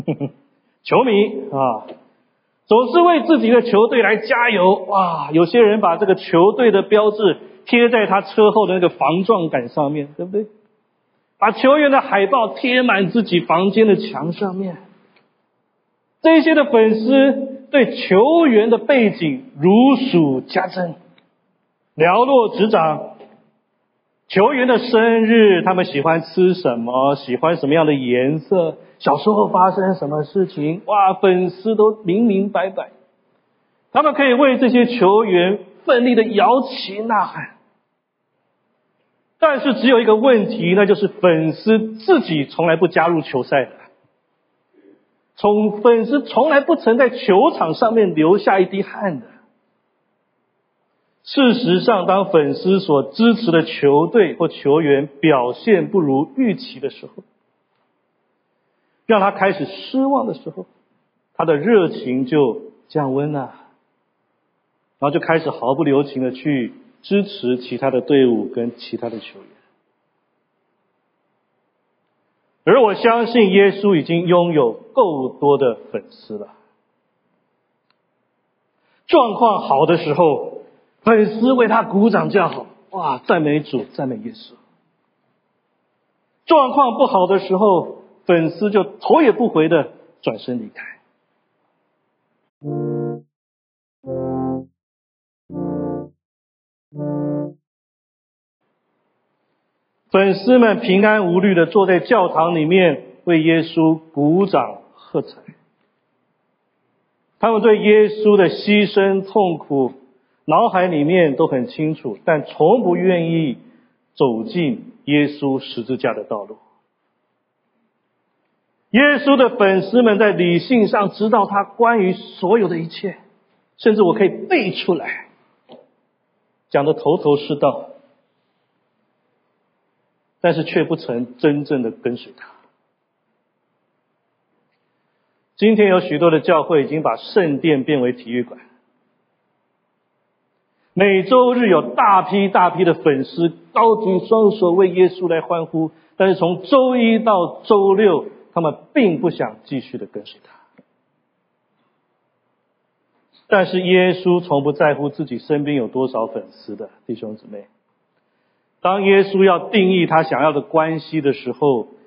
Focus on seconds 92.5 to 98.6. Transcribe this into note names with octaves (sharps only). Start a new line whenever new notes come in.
D3 A#3 F4
F2 C3 F3 C4
F2 D3 F3 A#3 D4
D3 F3 D4